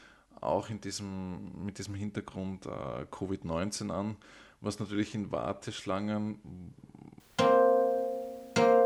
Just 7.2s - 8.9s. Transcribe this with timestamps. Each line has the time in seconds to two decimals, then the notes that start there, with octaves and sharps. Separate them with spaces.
7.38 A#3 C4
8.56 A#3 C4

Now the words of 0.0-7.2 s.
auch in diesem, mit diesem Hintergrund äh, Covid-19 an, was natürlich in Warteschlangen,